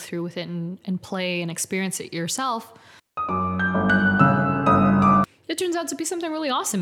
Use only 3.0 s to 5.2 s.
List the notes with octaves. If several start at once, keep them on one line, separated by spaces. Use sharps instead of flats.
D#6
F#2 D6
G6
G1
F#6
C#3 E6
G1 D#6
D6